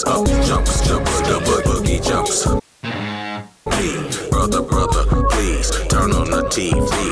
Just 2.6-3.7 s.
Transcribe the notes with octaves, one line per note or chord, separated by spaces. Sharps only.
A#2
G#2
G2
G#2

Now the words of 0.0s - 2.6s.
Up jumps, jumps, the bo- boogie jumps.